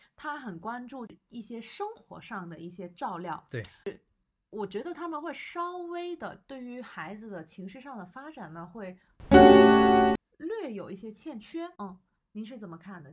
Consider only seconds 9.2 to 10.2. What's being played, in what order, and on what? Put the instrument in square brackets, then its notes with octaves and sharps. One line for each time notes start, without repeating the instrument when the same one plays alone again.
[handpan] A3 D4 G4 [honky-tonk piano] C#4 F#4